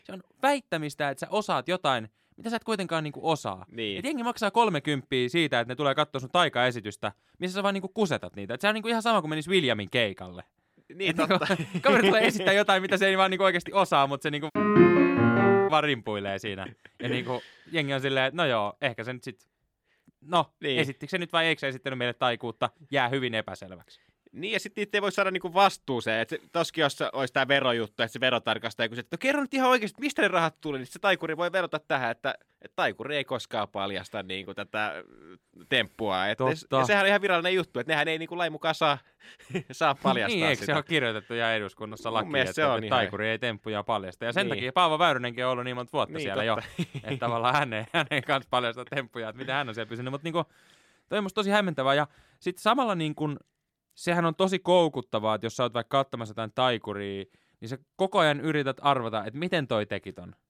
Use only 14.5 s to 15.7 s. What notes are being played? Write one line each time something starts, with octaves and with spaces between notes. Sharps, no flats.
G#3
F3
C#4
A#2
G3